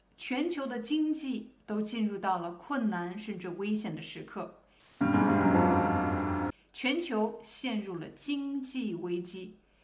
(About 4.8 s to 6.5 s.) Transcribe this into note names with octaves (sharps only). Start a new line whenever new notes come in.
G2 G3
G#2 G#3
G2 G3
F#2 F#3
F2 F3